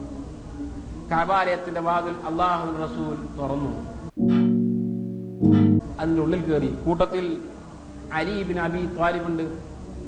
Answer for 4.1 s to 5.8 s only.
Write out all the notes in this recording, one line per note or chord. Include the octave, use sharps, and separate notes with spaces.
A#2 F#3 A#3 D4
G#2 D#3 G3 A#3